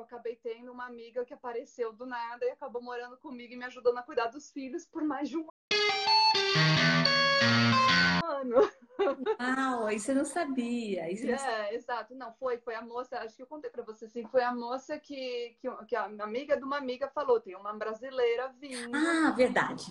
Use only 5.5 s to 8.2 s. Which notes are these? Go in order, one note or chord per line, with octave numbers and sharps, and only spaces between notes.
G#4
G5
A5
G4
D#3
E2
C#5
A#2
C5
F2